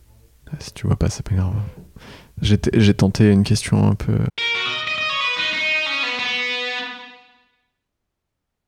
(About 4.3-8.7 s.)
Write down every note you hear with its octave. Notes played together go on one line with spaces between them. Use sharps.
A#4
F#4
D#5
D#5
D#5
C#5
B4
D#4
D#4
C#4
B3
B3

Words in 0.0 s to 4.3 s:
Si tu vois pas, c'est pas grave. J'ai tenté une question un peu.